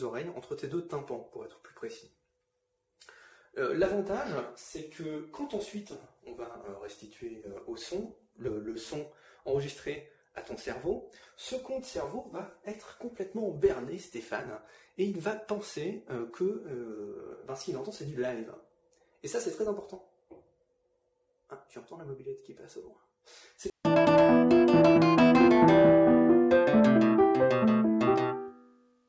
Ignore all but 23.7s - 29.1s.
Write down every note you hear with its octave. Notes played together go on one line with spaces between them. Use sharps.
E3 D4
E4
E3 D4
E4
B3
E4 F4
D4
E3
E4
E3
F4
B3 E4
C4
F4
A3
E3
G3
E3
B3
F4
F3 C5
D3
A3
C3
E4
B2
G4
C3
C5
B2
A3
B2
E4
B2
G4
B2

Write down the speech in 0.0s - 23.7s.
oreilles, entre tes deux tympans, pour être plus précis. Euh, l'avantage, c'est que quand ensuite on va euh, restituer euh, au son, le, son enregistré à ton cerveau, ce compte cerveau va être complètement berné, Stéphane, et il va penser que ben, qu'il entend, c'est du live. Et ça, c'est très important. Ah, tu entends la mobilette qui passe au loin. C'est